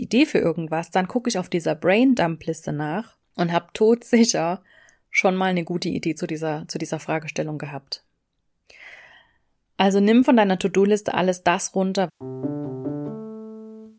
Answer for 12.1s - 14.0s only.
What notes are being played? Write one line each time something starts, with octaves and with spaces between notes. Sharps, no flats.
C3
D3
C3
D3
A3